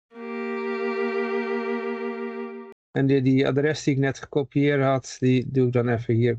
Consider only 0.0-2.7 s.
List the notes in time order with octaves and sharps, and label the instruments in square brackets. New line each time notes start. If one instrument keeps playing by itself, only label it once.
[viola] A#3 G4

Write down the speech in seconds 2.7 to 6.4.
En die, die adres die ik net gekopieerd had, die doe ik dan even hier